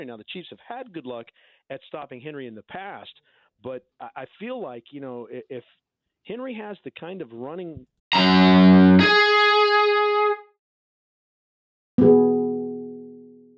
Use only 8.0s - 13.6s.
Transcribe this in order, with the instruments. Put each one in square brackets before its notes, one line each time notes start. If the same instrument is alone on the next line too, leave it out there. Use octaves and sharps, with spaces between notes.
[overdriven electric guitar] F#2 A#5
G#4
[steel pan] B3 G#4